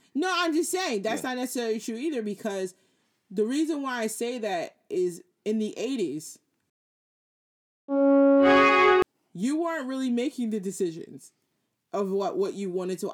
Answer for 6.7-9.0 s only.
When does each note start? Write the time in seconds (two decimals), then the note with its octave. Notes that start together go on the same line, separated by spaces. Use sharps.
7.90 C#4
8.40 F#4 G#4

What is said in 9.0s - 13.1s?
you weren't really making the decisions of what what you wanted to.